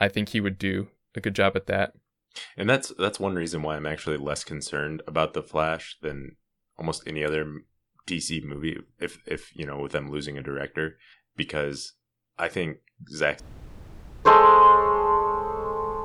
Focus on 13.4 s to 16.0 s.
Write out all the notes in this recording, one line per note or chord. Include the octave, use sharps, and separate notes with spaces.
G#3 A4 C5 C#5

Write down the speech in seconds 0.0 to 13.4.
I think he would do a good job at that. And that's that's one reason why I'm actually less concerned about the Flash than almost any other DC movie. If if you know with them losing a director, because I think Zack